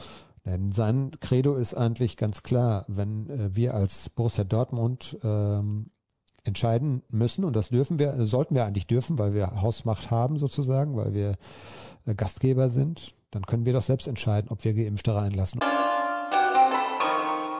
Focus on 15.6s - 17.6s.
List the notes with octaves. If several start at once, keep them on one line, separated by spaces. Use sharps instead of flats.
C#4 D4 F4
F#4 G4 F#5
C4
A4 B5
D#3 F3 C#6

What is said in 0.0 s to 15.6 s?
Denn sein Credo ist eigentlich ganz klar, wenn äh, wir als Borussia Dortmund ähm, entscheiden müssen, und das dürfen wir, sollten wir eigentlich dürfen, weil wir Hausmacht haben sozusagen, weil wir äh, Gastgeber sind, dann können wir doch selbst entscheiden, ob wir Geimpfte reinlassen.